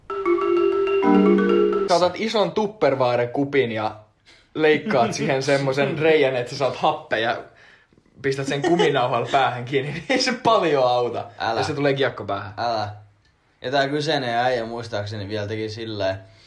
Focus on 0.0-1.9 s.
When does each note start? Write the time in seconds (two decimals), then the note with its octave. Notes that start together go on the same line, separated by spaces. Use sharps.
0.10 G4
0.26 F4
0.41 G4
0.57 G4
0.72 G4
0.87 G4
1.03 G3 A#3 D4 A#4
1.15 G#4
1.26 F4
1.38 A#4
1.49 G#4
1.73 G4